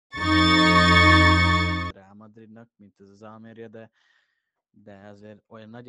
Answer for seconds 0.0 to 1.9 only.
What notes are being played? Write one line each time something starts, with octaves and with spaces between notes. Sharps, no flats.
F2 D#4 C#6 A6